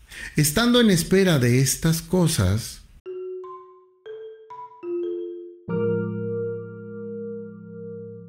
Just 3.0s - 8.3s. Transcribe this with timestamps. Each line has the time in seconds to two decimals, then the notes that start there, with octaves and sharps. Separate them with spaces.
3.06 F#4
3.44 C6
4.06 A4
4.50 B5
4.83 F4
5.03 A4
5.68 A2 F3 G#3 A#4 D6 F6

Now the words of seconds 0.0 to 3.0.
estando en espera de estas cosas,